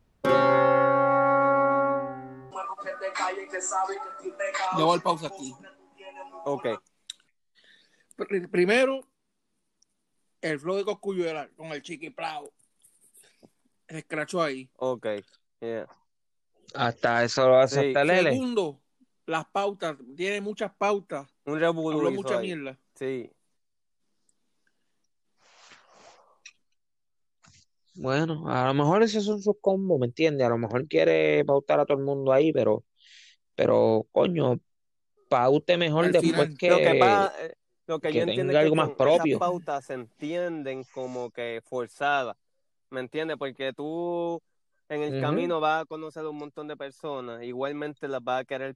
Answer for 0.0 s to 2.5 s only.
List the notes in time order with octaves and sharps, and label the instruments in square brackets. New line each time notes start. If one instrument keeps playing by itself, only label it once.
[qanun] C3 C4 [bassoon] C#4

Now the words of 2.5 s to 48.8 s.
me rompes de calle que sabes que estoy pecado. Yo voy a pausa aquí. Ok. Pr- Primero, el flow de Coscuyuela con el chiquiplao. Se escrachó ahí. Ok. Yeah. Hasta eso lo hace Sí. hasta Lele. Segundo, las pautas. Tiene muchas pautas. Un revolú Habló mucha ahí. mierda. Sí. Bueno, a lo mejor esos son sus combos, ¿me entiendes? A lo mejor quiere pautar a todo el mundo ahí, pero, pero, coño, paute mejor Al después final. que, Lo que, pasa, eh, lo que, que yo entiendo tenga es que algo más propio. esas pautas se entienden como que forzadas, ¿me entiendes? Porque tú en el camino vas a conocer un montón de personas, igualmente las vas a querer